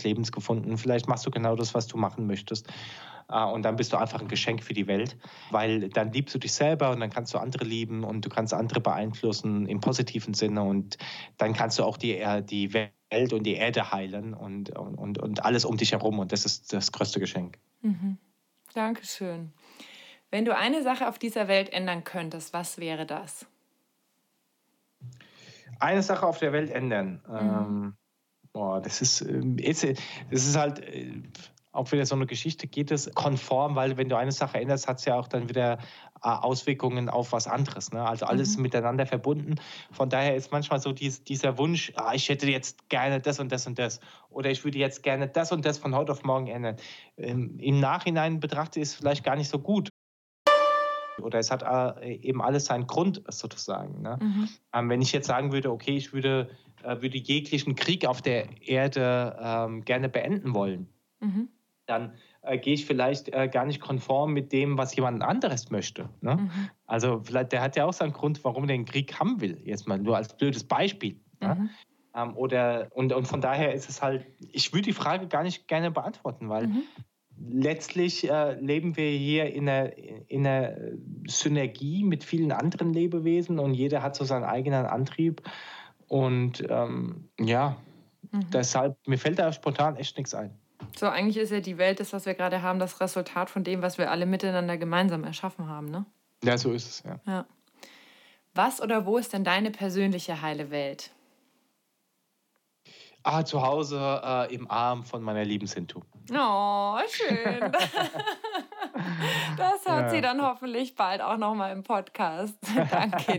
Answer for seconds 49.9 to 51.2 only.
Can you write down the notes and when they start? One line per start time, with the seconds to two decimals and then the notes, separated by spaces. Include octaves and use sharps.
50.47 D5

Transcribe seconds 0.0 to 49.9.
Lebens gefunden, vielleicht machst du genau das, was du machen möchtest. Äh, und dann bist du einfach ein Geschenk für die Welt, weil dann liebst du dich selber und dann kannst du andere lieben und du kannst andere beeinflussen im positiven Sinne und dann kannst du auch die, äh, die Welt und die Erde heilen und, und, und alles um dich herum und das ist das größte Geschenk. Mhm. Dankeschön. Wenn du eine Sache auf dieser Welt ändern könntest, was wäre das? Eine Sache auf der Welt ändern. Mhm. Ähm, boah, das ist, ähm, das ist halt äh, auch wieder so eine Geschichte, geht es konform, weil wenn du eine Sache änderst, hat es ja auch dann wieder äh, Auswirkungen auf was anderes. Ne? Also alles mhm. miteinander verbunden. Von daher ist manchmal so dies, dieser Wunsch, ah, ich hätte jetzt gerne das und das und das oder ich würde jetzt gerne das und das von heute auf morgen ändern. Ähm, Im Nachhinein betrachtet ist es vielleicht gar nicht so gut